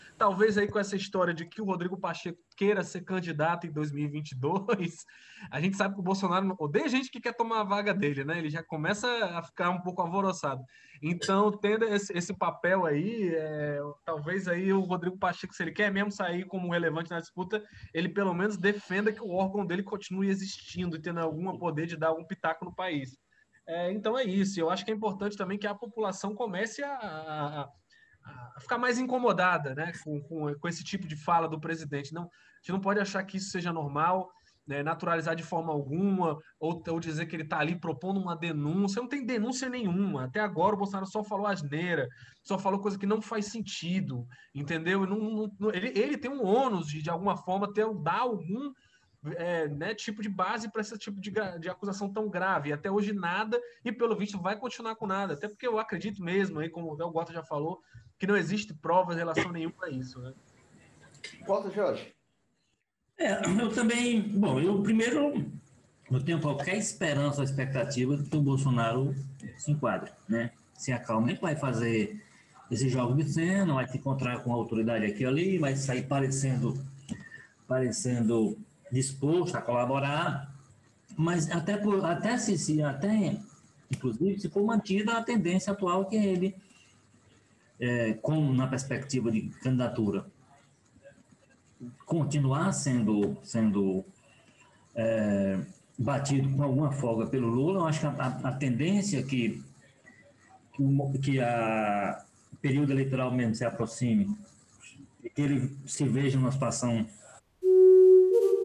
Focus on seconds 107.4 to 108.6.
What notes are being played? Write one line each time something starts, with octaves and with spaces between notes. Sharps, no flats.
F#4
A#4
G4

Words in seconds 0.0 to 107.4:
Talvez aí com essa história de que o Rodrigo Pacheco queira ser candidato em 2022, a gente sabe que o Bolsonaro odeia gente que quer tomar a vaga dele, né? Ele já começa a ficar um pouco alvoroçado. Então, tendo esse papel aí, é, talvez aí o Rodrigo Pacheco, se ele quer mesmo sair como relevante na disputa, ele pelo menos defenda que o órgão dele continue existindo e tendo algum poder de dar algum pitaco no país. É, então é isso. Eu acho que é importante também que a população comece a, a, a ficar mais incomodada né, com, com, com, esse tipo de fala do presidente. Não, a gente não pode achar que isso seja normal né, naturalizar de forma alguma, ou, ou dizer que ele está ali propondo uma denúncia. Não tem denúncia nenhuma. Até agora o Bolsonaro só falou asneira, só falou coisa que não faz sentido, entendeu? Não, não, ele, ele tem um ônus de, de alguma forma, ter, dar algum é, né, tipo de base para esse tipo de, de acusação tão grave. E até hoje nada, e pelo visto vai continuar com nada. Até porque eu acredito mesmo, aí, como o Gota já falou, que não existe provas em relação nenhuma a isso. Né? Gota, Jorge. É, eu também. Bom, eu primeiro eu tenho qualquer esperança ou expectativa de que o Bolsonaro se enquadre, né? Se acalme, vai fazer esse jogo de cena, vai se encontrar com a autoridade aqui ali, vai sair parecendo, parecendo disposto a colaborar, mas até, por, até se, se até, inclusive, se for mantida a tendência atual que ele, é, com, na perspectiva de candidatura, continuar sendo, sendo é, batido com alguma folga pelo Lula, eu acho que a, a, tendência que, que, que a o período eleitoral mesmo se aproxime e que ele se veja numa situação